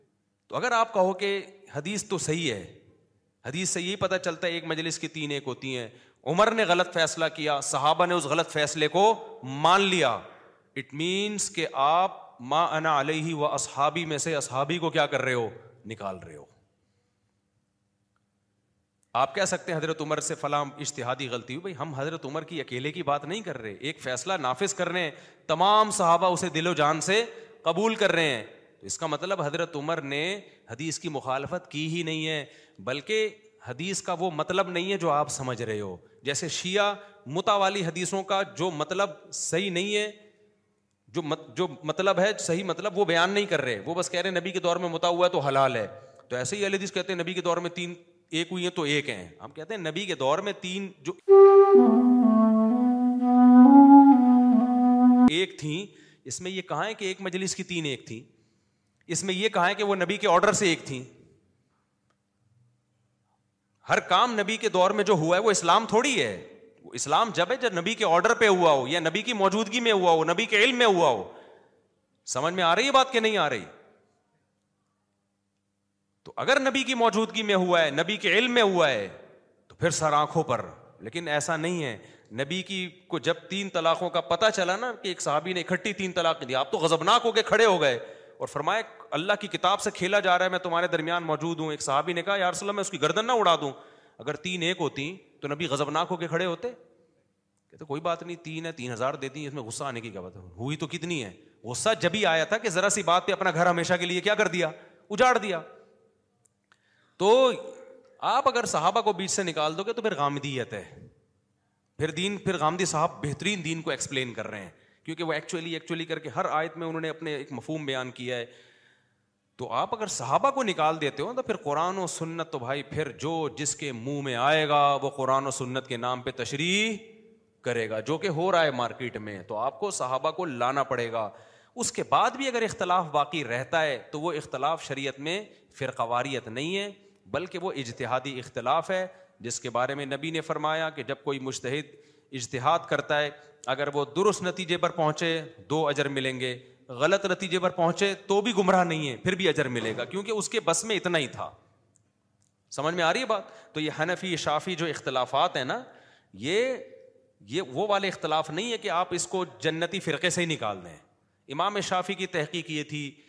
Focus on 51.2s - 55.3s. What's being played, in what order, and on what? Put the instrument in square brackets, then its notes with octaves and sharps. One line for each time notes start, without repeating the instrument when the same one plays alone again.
[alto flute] G4
B3
A3
B3
A3
B3
B3
C#4
B3
A3
B3